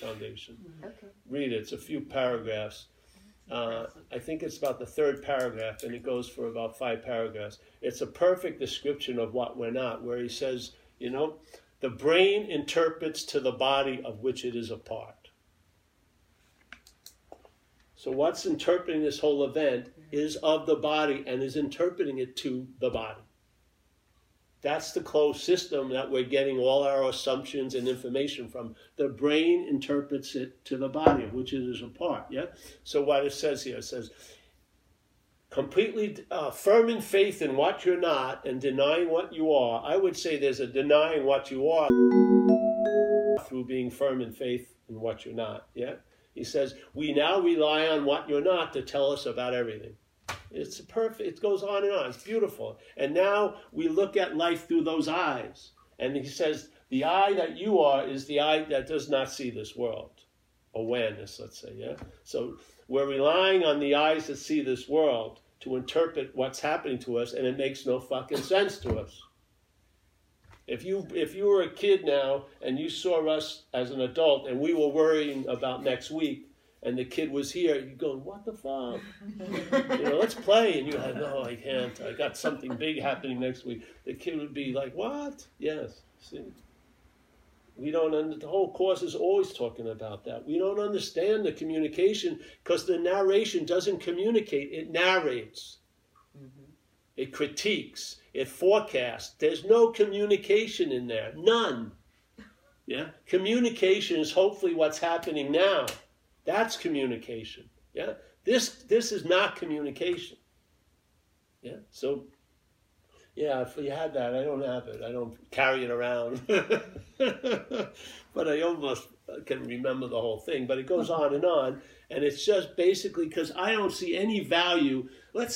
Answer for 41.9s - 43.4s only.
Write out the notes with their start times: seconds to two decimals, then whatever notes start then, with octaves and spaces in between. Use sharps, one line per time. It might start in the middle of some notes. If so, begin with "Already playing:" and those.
Already playing: B3 F#4 A#4
42.11 G#3
42.49 E5
42.85 G#4